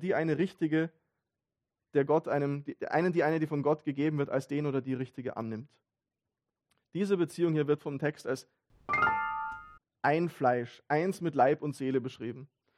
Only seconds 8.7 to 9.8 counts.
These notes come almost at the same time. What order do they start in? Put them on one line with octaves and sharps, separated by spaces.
D6 C7 D#6 F6 A5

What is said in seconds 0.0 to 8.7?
die eine Richtige, der Gott einem, die, einen, die eine, die von Gott gegeben wird, als den oder die Richtige annimmt. Diese Beziehung hier wird vom Text als